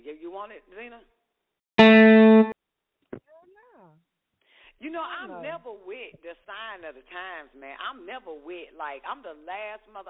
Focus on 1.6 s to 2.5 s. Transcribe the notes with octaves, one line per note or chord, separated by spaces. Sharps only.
A3